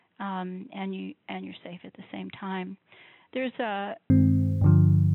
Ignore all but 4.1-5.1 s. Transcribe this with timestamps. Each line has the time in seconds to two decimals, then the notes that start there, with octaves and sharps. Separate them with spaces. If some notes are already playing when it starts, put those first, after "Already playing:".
Already playing: G2 D#3 G#3 C4
4.61 G2 D3 F3